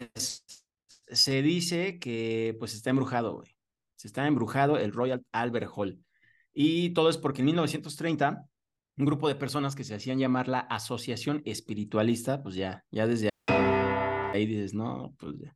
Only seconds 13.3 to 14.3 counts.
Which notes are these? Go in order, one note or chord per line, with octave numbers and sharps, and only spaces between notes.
C2 G2 E5 D#7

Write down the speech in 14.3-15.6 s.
ahí dices, no, pues ya.